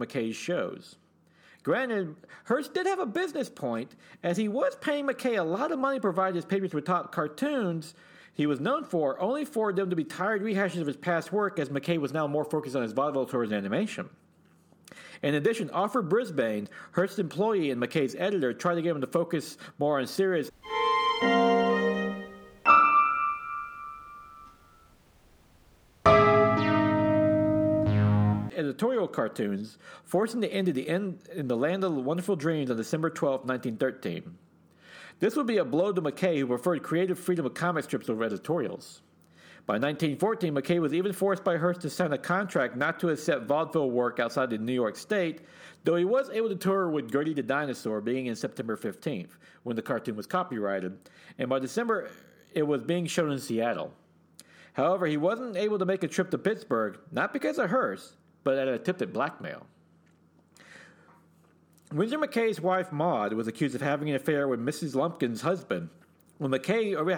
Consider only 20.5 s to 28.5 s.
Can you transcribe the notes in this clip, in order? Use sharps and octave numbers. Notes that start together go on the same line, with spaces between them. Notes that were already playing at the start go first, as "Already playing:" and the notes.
A4 A#4 C6
G3 C4 A#4 F5
D#5
D6 E6 F6 E7
G#1 A#2 C#3 G#4 E5 D6
D#4
G#2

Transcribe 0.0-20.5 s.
McCay's shows. Granted, Hearst did have a business point, as he was paying McCay a lot of money to provide his papers with top cartoons, he was known for only for them to be tired rehashes of his past work, as McCay was now more focused on his vaudeville tours and animation. In addition, Alfred Brisbane, Hearst's employee and McCay's editor, tried to get him to focus more on serious